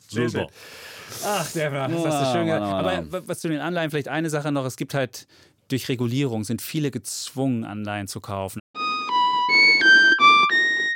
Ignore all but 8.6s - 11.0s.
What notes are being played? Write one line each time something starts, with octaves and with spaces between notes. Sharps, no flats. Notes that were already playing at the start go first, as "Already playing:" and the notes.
D#6
B5
C#7
G6
D6
A#6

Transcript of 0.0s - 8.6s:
Silber. Ach, der war, das hast du schön gemacht. Aber was zu den Anleihen, vielleicht eine Sache noch, es gibt halt durch Regulierung sind viele gezwungen, Anleihen zu kaufen.